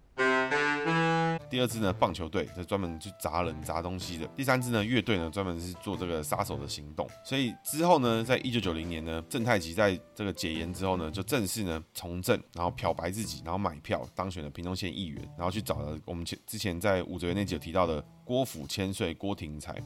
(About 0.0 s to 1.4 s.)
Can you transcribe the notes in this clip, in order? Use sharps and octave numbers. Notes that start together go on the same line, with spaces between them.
C3
D3
E3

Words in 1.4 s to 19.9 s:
第二支呢棒球队是专门去砸人砸东西的。第三支呢乐队呢专门是做这个杀手的行动。所以之后呢在一九九零年呢郑太极在这个解严之后呢就正式呢从政然后漂白自己然后买票当选了屏东县议员然后去找了我们前之前在武则元那集有提到的郭府千岁郭廷才。